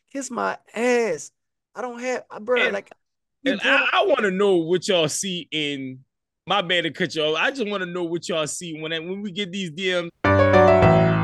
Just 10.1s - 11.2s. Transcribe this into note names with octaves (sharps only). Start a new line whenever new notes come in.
G2 D5
C#5
F#3 D5
E5
A1 E5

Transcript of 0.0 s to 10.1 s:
Kiss my ass. I don't have, I bro. And- like, And I, I want to know what y'all see in my bad to cut y'all. I just want to know what y'all see when I, when we get these DMs